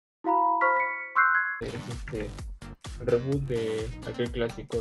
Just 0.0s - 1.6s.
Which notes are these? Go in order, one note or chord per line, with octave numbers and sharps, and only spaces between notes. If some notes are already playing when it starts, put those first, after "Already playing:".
E4 F#4 F5 A#5 B5
C5 B5 C#6 F6 B6
B6 C#7
C6 C#6 E6 F#6 G6 C7
G#6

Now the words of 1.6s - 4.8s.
es este. Reboot de aquel clásico